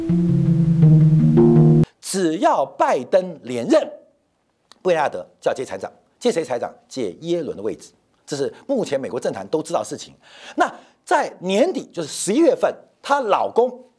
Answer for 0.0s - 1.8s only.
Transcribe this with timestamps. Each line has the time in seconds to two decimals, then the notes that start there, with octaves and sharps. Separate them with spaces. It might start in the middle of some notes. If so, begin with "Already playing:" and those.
Already playing: E4
0.09 F3
0.29 C#3
0.46 E3
0.64 E3
0.82 D#3
1.01 D#3
1.19 A#3
1.37 A#3 F4
1.56 D#3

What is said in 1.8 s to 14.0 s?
只要拜登连任，布雷纳德就要接财长，接谁财长？接耶伦的位置，这是目前美国政坛都知道的事情。那在年底，就是十一月份，她老公。